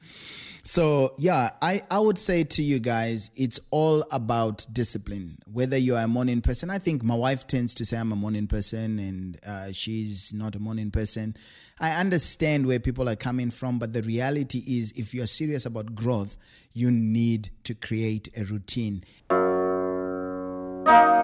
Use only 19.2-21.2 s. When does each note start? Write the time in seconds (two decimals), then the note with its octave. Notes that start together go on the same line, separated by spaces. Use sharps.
19.30 F#2
20.86 A#3 D#4 D#5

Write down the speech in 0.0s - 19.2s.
So yeah, I, I would say to you guys, it's all about discipline. Whether you are a morning person, I think my wife tends to say I'm a morning person and uh, she's not a morning person. I understand where people are coming from, but the reality is if you're serious about growth, you need to create a routine.